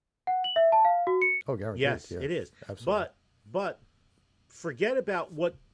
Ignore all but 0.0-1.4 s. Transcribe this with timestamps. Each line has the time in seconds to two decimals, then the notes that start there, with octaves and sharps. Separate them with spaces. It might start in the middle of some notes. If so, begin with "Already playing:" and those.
0.27 F#5
0.44 F#7
0.56 E5
0.72 A5
0.85 F5
1.07 F#4
1.22 C#7